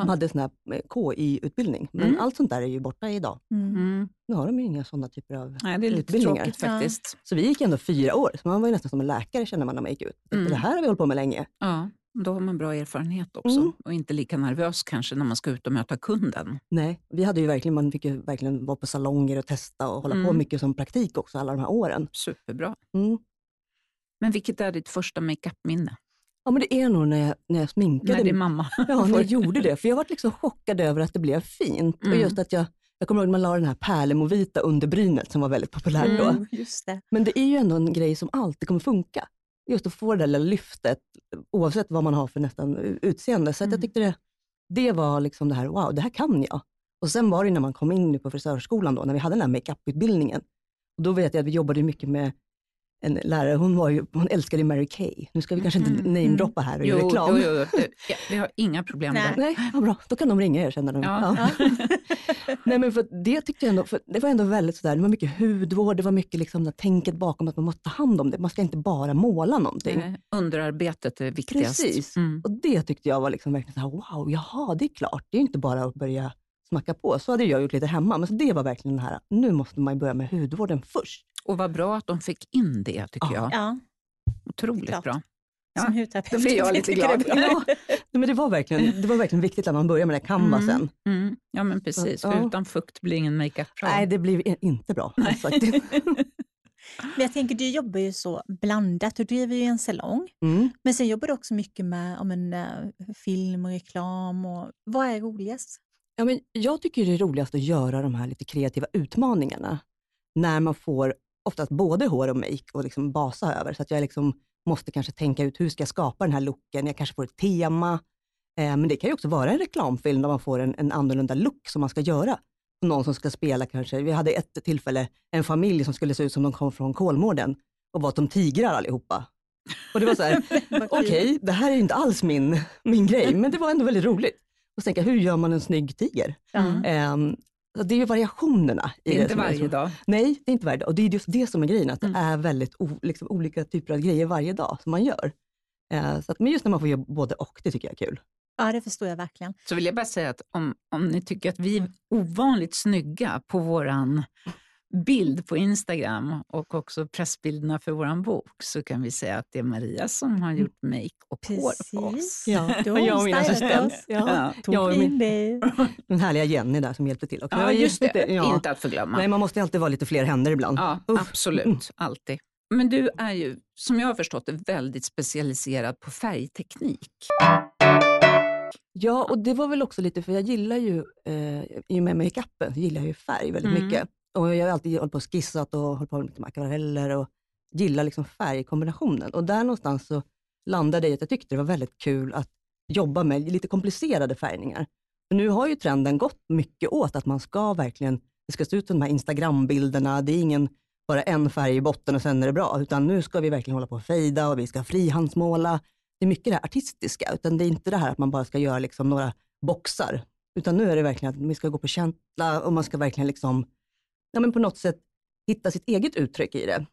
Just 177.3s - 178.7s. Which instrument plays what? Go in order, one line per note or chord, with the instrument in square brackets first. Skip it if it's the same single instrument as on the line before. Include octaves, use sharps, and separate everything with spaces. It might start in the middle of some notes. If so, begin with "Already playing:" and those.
Already playing: [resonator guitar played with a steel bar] D5
G2 E3 G3
F#2 D3 F#3 E5
D5
F#2 D3 F#3 E5